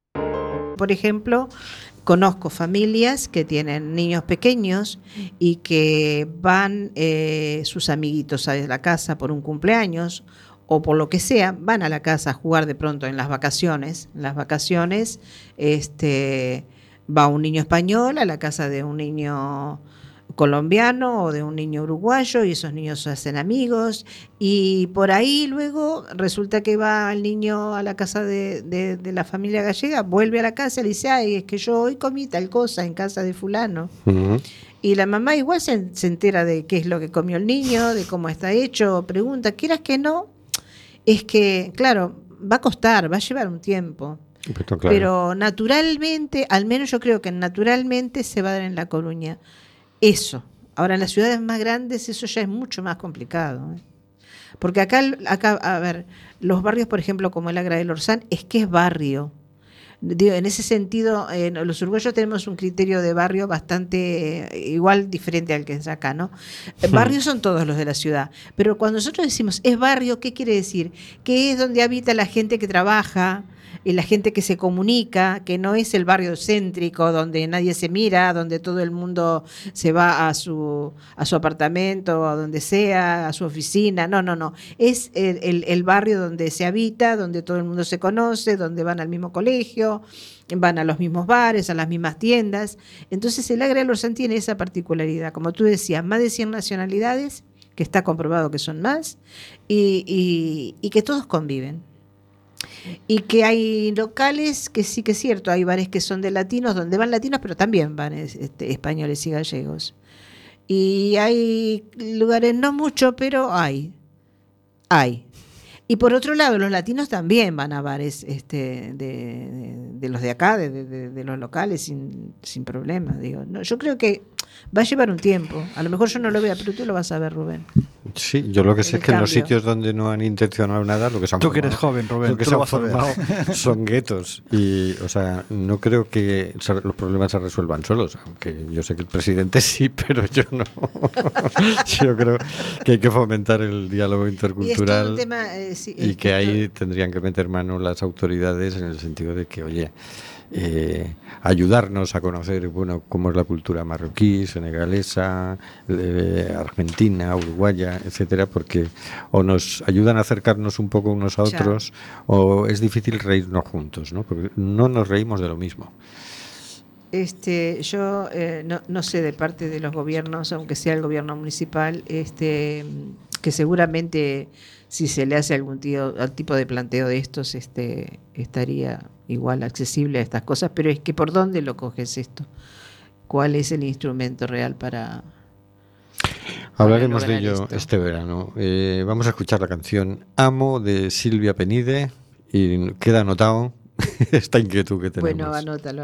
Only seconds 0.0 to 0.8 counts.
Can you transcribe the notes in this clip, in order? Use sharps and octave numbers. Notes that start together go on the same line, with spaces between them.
D2 D3 G#3 A#4
C5
D3 C5